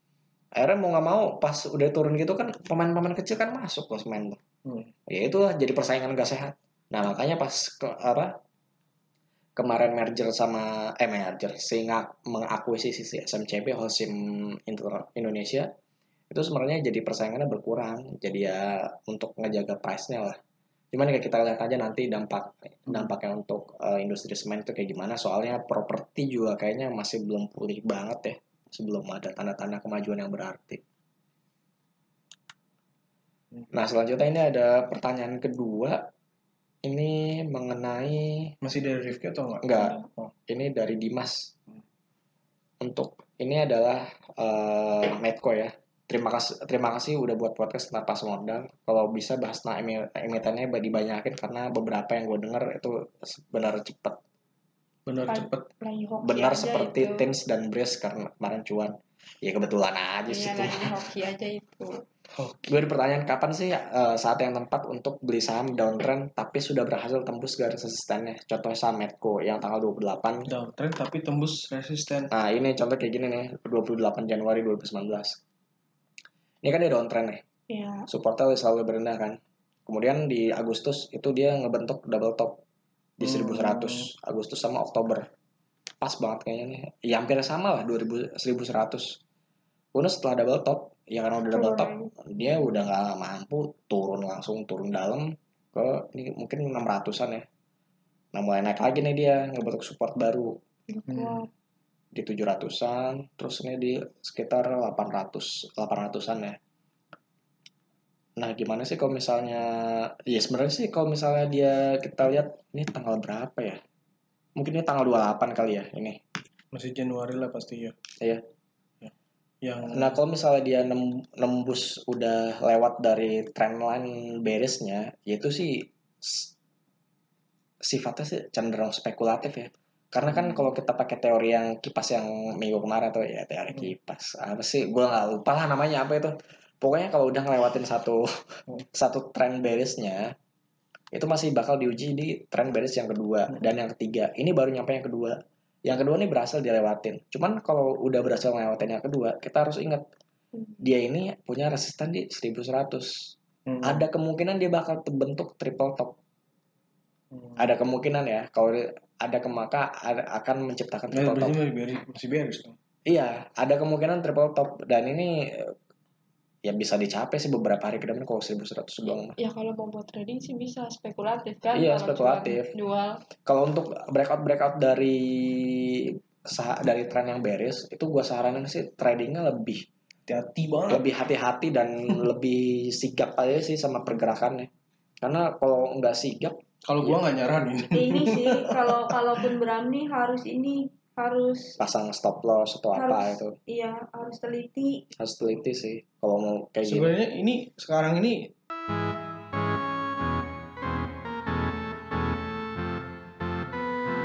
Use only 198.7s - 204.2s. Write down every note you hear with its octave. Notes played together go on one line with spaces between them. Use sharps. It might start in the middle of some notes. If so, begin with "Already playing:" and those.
Already playing: E4 E5
G#2 E3 G#3
G#2 E3 G#3 C#4 C#5
E2 B2 G#3 C#4
B4
E2 B2 G#3 C4 C#4 C5
A#3 A#4
E2 B2 G#3 A3 C#4 A4
E2 B2 G#3 A3 C#4 A4
F2 C3 F3 A3
F2 C3 F3 A3 A4
B3 B4
C3 F3 A3